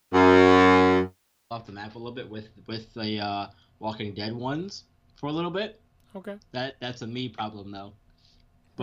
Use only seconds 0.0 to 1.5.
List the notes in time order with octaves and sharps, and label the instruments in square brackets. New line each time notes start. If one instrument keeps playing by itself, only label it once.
[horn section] F#2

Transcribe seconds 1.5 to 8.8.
off the map a little bit with with the uh, Walking Dead ones for a little bit. Okay. That that's a me problem though. But